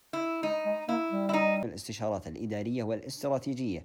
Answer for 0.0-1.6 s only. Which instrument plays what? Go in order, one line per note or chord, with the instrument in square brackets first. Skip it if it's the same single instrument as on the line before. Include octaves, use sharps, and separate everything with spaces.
[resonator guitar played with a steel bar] E4
[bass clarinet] G#3 [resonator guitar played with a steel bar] D#4
[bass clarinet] G#3
[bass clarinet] A#3 [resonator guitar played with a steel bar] E4
[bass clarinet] G3
[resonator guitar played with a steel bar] E4
D#4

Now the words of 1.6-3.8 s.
الاستشارات الإدارية والإستراتيجية استراتيجية